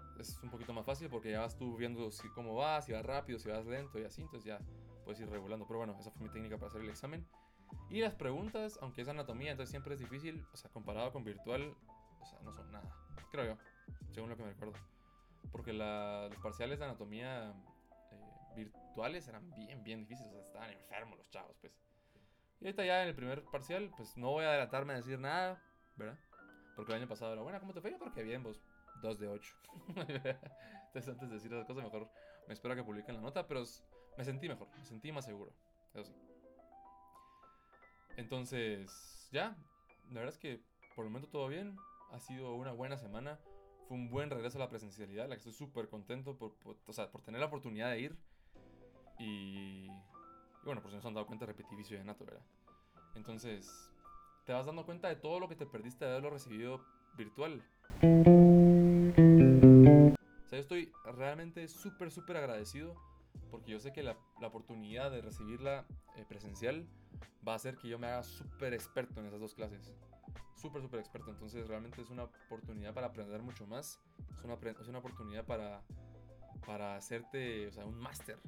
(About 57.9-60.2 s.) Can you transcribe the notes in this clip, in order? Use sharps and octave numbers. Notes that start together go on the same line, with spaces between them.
E3
F3
E3
C3
C3
D3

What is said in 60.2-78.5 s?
O sea, yo estoy realmente súper, súper agradecido porque yo sé que la, la oportunidad de recibirla eh, presencial va a hacer que yo me haga súper experto en esas dos clases. Súper, súper experto. Entonces realmente es una oportunidad para aprender mucho más. Es una, es una oportunidad para, para hacerte, o sea, un máster.